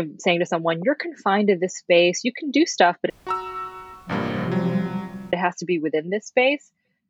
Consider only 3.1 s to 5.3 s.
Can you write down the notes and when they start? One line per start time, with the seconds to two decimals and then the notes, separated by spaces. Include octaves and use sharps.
3.27 F#4 A#5 E6
4.09 A1 G2 C3 F3 G3 A#3
4.52 F#3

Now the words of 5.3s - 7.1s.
it has to be within this space.